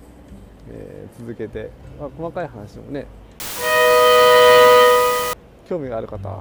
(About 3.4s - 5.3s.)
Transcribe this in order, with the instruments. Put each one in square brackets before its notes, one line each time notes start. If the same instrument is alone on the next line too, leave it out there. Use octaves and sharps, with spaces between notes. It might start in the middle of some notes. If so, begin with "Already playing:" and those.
[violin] B4 D#5